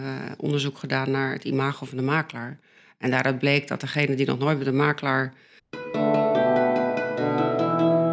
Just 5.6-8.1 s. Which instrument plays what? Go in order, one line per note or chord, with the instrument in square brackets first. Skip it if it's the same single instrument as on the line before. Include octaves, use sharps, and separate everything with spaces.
[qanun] B4
[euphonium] D3 [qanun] A3
[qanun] A3
[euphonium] B2 [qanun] G4
[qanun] B4
B4
B4
[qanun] B2 [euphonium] D3
[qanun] E4
[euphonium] E3 [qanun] E4
[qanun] E4